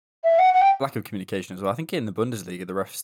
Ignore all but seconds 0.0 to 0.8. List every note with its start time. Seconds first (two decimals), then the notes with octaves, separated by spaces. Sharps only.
0.24 E5
0.39 F#5
0.54 F#5
0.61 G5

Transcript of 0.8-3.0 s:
lack of communication as well I think in the Bundesliga the refs